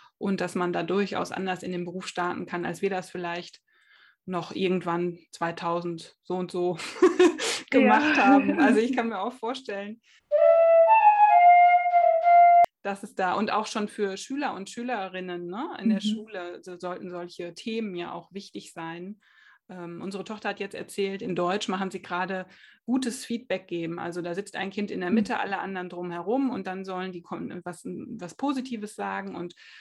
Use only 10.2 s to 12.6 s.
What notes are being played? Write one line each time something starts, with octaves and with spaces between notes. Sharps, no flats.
D5
E5
A5
G#5
G#5
F5
F5
E5
F5